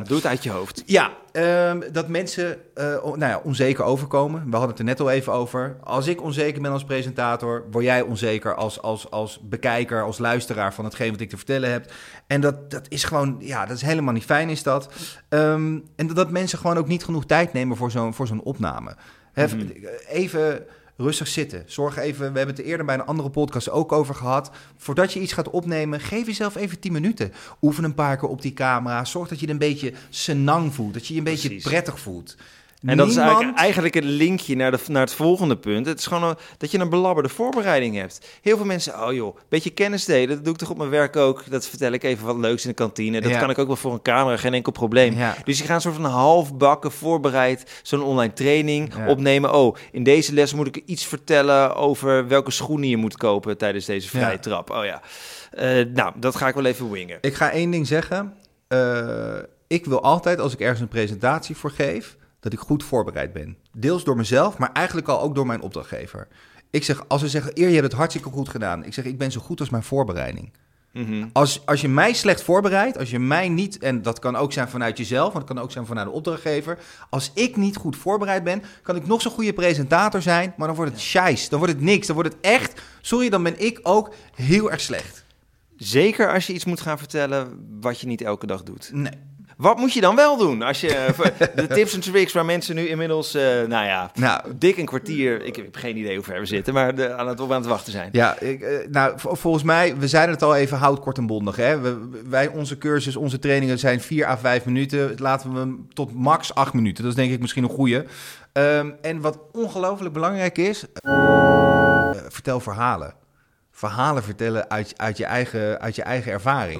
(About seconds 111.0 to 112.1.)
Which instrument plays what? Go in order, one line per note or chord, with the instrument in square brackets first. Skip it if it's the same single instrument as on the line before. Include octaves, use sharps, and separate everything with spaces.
[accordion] F2 A2 C#3 C#4 F#6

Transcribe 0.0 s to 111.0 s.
Ja, doe het uit je hoofd. Ja, ehm, dat mensen eh, nou ja, onzeker overkomen. We hadden het er net al even over. Als ik onzeker ben als presentator, word jij onzeker als, als, als bekijker, als luisteraar van hetgeen wat ik te vertellen heb. En dat, dat is gewoon, ja, dat is helemaal niet fijn, is dat. Ehm, en dat, dat mensen gewoon ook niet genoeg tijd nemen voor zo'n voor zo'n opname. Mhm. Even rustig zitten. Zorg even, we hebben het er eerder bij een andere podcast ook over gehad. Voordat je iets gaat opnemen, geef jezelf even 10 minuten. Oefen een paar keer op die camera. Zorg dat je je een beetje senang voelt. Dat je je een beetje prettig voelt. En dat is eigenlijk, eigenlijk het linkje naar, de, naar het volgende punt. Het is gewoon een- dat je een belabberde voorbereiding hebt. Heel veel mensen, oh joh, beetje kennis delen. Dat doe ik toch op mijn werk ook. Dat vertel ik even wat leuks in de kantine. Dat Ja. kan ik ook wel voor een camera, geen enkel probleem. Ja. Dus je gaat een soort van halfbakken voorbereid zo'n online training Ja. opnemen. Oh, in deze les moet ik iets vertellen over welke schoenen je moet kopen tijdens deze vrije trap. Oh ja, Eh, nou, dat ga ik wel even wingen. Ik ga één ding zeggen. Eh, ik wil altijd, als ik ergens een presentatie voor geef, dat ik goed voorbereid ben. Deels door mezelf, maar eigenlijk al ook door mijn opdrachtgever. Ik zeg, als ze zeggen, eer, je hebt het hartstikke goed gedaan. Ik zeg, ik ben zo goed als mijn voorbereiding. Mhm. Als, als je mij slecht voorbereidt, als je mij niet, en dat kan ook zijn vanuit jezelf, want het kan ook zijn vanuit de opdrachtgever. Als ik niet goed voorbereid ben, kan ik nog zo'n goede presentator zijn, maar dan wordt het scheis, dan wordt het niks, dan wordt het echt, sorry, dan ben ik ook heel erg slecht. Zeker als je iets moet gaan vertellen wat je niet elke dag doet. Nee. Wat moet je dan wel doen? Als je eh, de tips en tricks waar mensen nu inmiddels, eh, nou ja, Nou, dik een kwartier, ik heb geen idee hoe ver we zitten, maar de, aan, het, op aan het wachten zijn. Ja, ik, eh, nou, volgens mij, we zeiden het al even, houd kort en bondig. Hè? We, wij, onze cursus, onze trainingen zijn 4 à 5 minuten. Laten we hem tot max 8 minuten. Dat is denk ik misschien een goede. Ehm, en wat ongelooflijk belangrijk is,